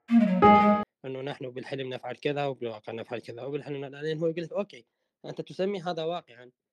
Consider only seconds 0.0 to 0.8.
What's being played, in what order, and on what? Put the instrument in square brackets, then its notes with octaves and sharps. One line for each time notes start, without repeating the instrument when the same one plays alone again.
[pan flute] A#3
G#3
F#3
[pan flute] G#3 [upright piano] G#4
[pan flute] G#3